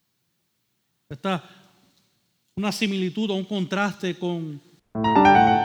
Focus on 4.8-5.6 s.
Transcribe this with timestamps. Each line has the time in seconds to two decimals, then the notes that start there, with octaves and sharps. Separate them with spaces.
4.95 A2
5.04 A#5
5.15 G3 D4 A5
5.25 G5
5.35 A2 F#5
5.47 F#5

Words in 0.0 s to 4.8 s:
Está una similitud o un contraste con